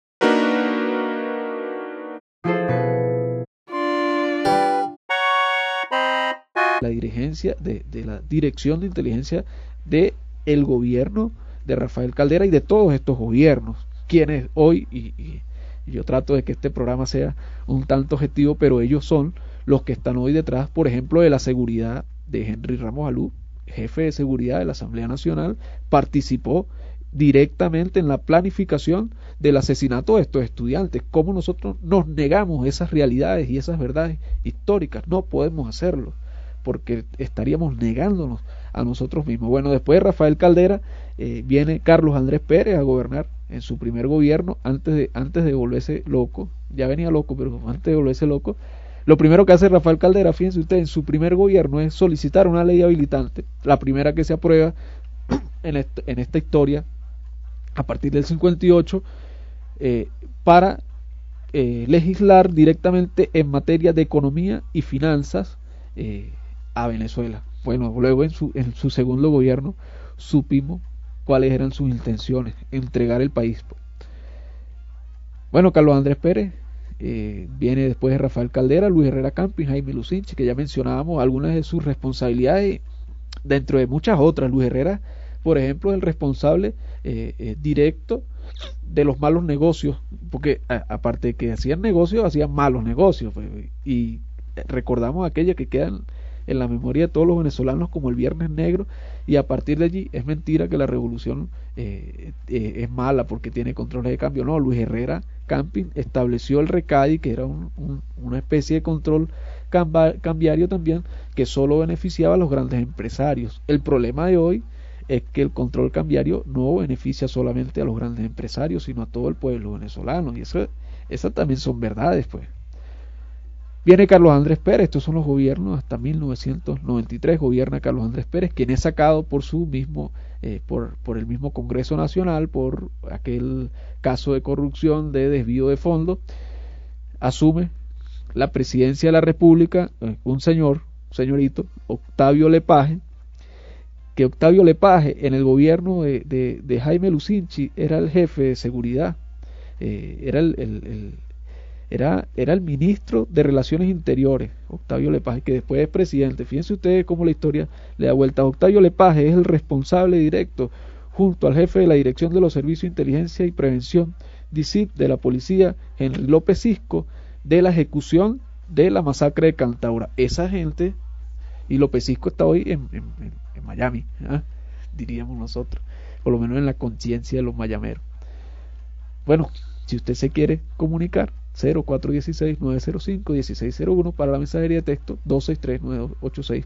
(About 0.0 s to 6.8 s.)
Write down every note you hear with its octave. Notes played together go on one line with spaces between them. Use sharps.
A#3 D4 D#4 F#4 A#4 B4
F3 E4 F4 G#4 A4 C5
B2 B4 C#7
D4 F4 D5 C6
G3 B4
C#5 F#5 A#5 C#6
C4 C5 D#5 A#5 B5
F4 F#4 D#5 G#5